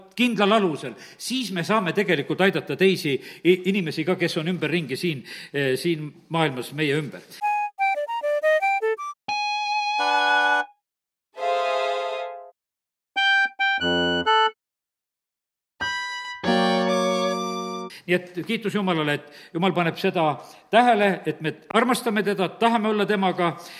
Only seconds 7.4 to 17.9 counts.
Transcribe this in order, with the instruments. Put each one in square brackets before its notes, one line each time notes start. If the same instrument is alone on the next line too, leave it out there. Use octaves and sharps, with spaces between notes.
[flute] G#5
G5
D5
A#5
D5
D#5
G5
A4
D6
[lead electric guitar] G#5
[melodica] D4 B4 F#5
[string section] G#4 A4 C5 E5 F5 D#6
[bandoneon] G5 G6
G5
F2 F#6
A4 F#6
[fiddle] B5 [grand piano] G6
[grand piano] F#3 A#3 [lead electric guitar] C#5 [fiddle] D5 G5
[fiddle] D6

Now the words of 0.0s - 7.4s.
kindlal alusel, siis me saame tegelikult aidata teisi inimesi ka, kes on ümberringi siin, siin maailmas meie ümber.